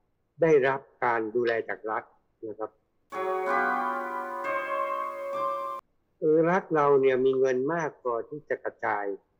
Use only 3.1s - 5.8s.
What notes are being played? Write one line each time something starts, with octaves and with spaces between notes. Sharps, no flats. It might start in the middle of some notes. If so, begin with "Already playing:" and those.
F#3 G#4 C#5
B3 F4 G4 B5
C5 C#5 D#5
C5 C6 D6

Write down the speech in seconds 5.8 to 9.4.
เออรัฐเราเนี่ยมีเงินมากพอที่จะกระจาย